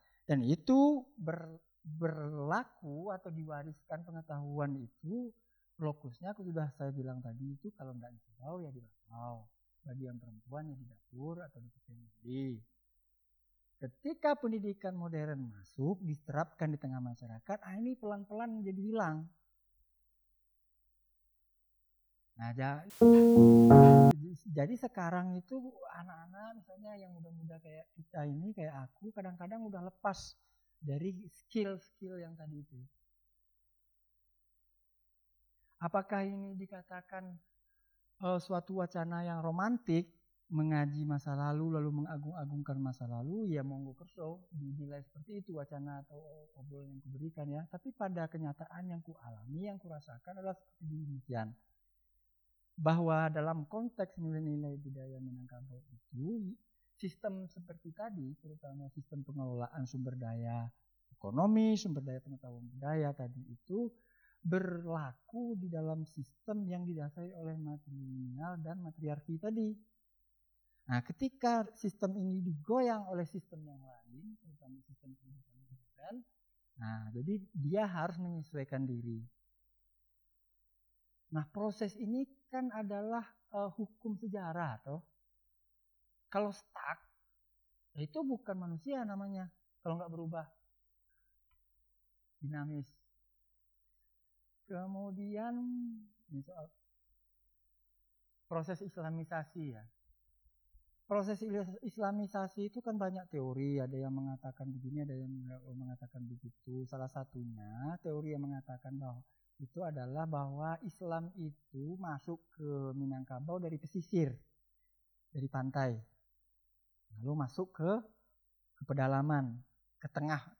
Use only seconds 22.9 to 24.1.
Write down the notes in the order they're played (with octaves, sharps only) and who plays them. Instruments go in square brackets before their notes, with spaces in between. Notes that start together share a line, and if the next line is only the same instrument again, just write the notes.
[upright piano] A#3
A#2
C#3